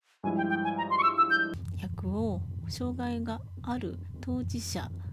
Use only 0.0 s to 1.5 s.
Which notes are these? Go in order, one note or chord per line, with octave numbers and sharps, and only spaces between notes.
G2 F3 G#3 E4 G#5
G5
G5
G#5
A#5
C6
C#6
E6
E6
G6